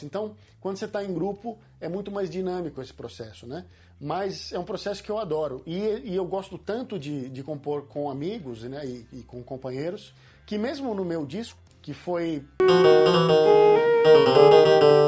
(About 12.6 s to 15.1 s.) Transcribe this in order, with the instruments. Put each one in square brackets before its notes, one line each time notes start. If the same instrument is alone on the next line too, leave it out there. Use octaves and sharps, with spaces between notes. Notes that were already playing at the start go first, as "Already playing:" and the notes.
Already playing: [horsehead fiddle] F#4
[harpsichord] F3
D#3
F3
E3
D#3
[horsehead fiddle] G#4
A#4
[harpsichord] D#3
C#3
C3
[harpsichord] D3 [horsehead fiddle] G#4
[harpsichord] D#3
[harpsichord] D#3 [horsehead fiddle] G4
[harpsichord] D3